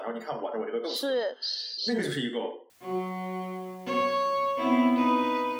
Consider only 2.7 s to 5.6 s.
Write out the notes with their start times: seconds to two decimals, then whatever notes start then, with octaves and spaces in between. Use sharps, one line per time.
2.82 F#3
3.86 C#5
4.57 B3 C4 E4
4.96 D#4 B4